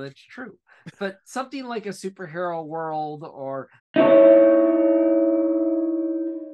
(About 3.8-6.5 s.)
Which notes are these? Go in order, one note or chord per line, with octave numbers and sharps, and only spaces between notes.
D#4 E4 A4 C#5